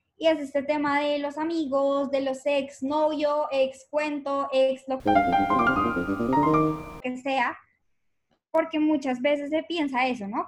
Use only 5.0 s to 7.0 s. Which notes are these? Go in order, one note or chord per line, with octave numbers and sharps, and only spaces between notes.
G#2 G5
G2 F5
F2
G5
G2
G#2 C6
C3
A#2 D6
C3 F6
G2 D#6
A#2
F2
G2
A#2
C3
D3 A#5
D#3 C6
D6